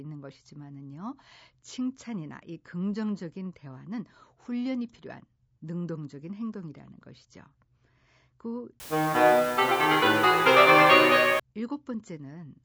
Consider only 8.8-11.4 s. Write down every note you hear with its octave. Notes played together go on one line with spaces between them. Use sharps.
D#3
B2
C3 G4 A4
F4 G4
D#3 G4 A4
G#4 A#4
A2 A4 B4
E3 F#4 G#4
C3 A#4 C5
D5 E5
D#3 C5 D5
C5 D5
B2 C#5 D#5
C#5 D#5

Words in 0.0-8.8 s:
있는 것이지만은요, 칭찬이나 이 긍정적인 대화는 훈련이 필요한 능동적인 행동이라는 것이죠. 그